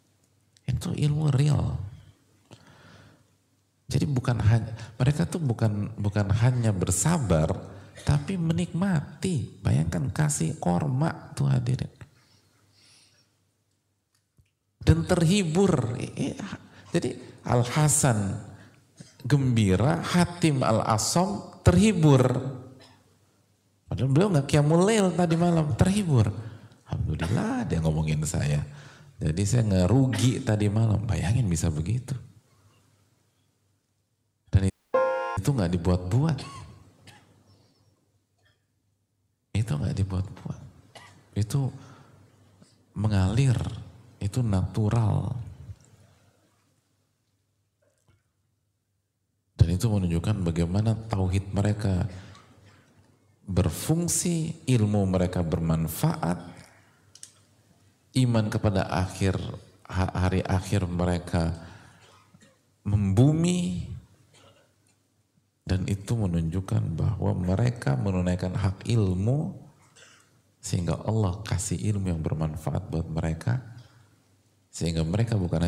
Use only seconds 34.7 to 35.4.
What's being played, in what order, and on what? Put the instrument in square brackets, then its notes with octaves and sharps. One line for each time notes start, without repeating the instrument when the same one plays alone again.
[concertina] F4 A#4 F5 G#5 [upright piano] C5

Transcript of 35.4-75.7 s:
itu nggak dibuat-buat. Itu nggak dibuat-buat. Itu mengalir, itu natural. Dan itu menunjukkan bagaimana tauhid mereka berfungsi, ilmu mereka bermanfaat, iman kepada akhir hari akhir mereka membumi, dan itu menunjukkan bahwa mereka menunaikan hak ilmu sehingga Allah kasih ilmu yang bermanfaat buat mereka. Sehingga mereka bukan